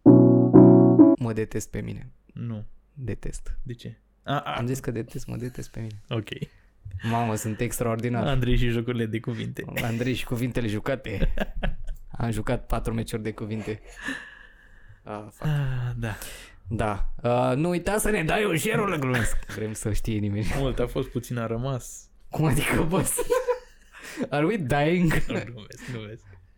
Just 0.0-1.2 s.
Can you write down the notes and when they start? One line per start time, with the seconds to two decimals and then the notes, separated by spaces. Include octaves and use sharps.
0.06 B2 F#3 C#4 E4
0.53 B2 F#3 C#4 E4
0.99 C#4 E4